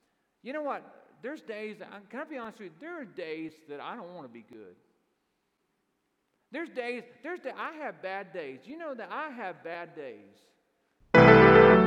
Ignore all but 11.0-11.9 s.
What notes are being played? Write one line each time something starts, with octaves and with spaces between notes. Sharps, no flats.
C2 C3 E3 A3 B4
A4
G4
A4
F#3 A3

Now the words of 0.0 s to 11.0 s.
You know what? There's days, can I be honest with you? There are days that I don't want to be good. There's days, there's days, I have bad days. You know that I have bad days.